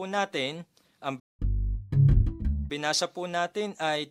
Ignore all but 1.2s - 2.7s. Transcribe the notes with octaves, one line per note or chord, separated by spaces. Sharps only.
G1
G#2 C#3
D#1 G#1
E4
D2 G#3